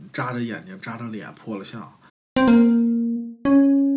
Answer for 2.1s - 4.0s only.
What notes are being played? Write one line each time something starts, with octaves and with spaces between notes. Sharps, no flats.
C4
A#3
C#4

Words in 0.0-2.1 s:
扎着眼睛、扎着脸、破了相。